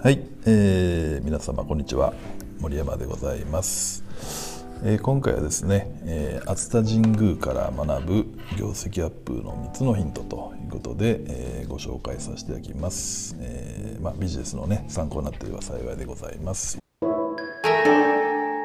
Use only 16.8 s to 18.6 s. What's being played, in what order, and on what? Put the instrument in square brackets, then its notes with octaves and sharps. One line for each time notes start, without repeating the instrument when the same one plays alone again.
[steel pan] E4 B4 C#5
[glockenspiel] G#6
[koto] A3 A#4 E5 [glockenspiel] G#5 A#5 A#6
[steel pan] D4 D5 G5 [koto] A4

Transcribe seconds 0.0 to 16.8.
はい、えー、皆様こんにちは。森山でございます、えー今回はですね、えー熱田神宮から学ぶ 業績アップの3つのヒントということで、えーご紹介させていただきます、えーまあ、ビジネスのね参考になっていれば幸いでございます。